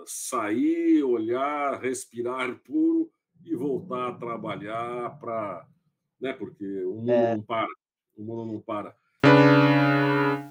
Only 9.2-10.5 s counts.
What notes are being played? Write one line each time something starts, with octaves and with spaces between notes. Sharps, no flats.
C#3 D4 B4